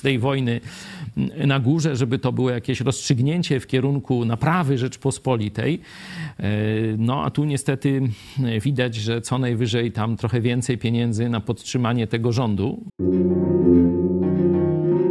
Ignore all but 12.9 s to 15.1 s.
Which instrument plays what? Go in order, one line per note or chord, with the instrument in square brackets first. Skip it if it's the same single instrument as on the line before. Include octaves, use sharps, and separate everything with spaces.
[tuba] F#2 [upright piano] F3
[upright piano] F3
D#3
F#3
F3
[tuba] F2 [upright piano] F3
[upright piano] F3
[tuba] F#2
[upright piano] D#3
F3
D#3
F3
F#3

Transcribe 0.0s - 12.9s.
tej wojny na górze, żeby to było jakieś rozstrzygnięcie w kierunku naprawy Rzeczpospolitej. E, No a tu niestety widać, że co najwyżej tam trochę więcej pieniędzy na podtrzymanie tego rządu